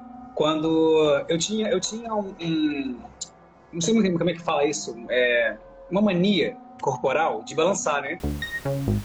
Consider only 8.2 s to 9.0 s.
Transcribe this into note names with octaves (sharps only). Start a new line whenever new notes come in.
D2
A#6
C#3
G#1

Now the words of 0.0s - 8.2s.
Quando eu tinha, eu tinha um, um- Não sei muito como é que fala isso. É, uma mania corporal de balançar, né?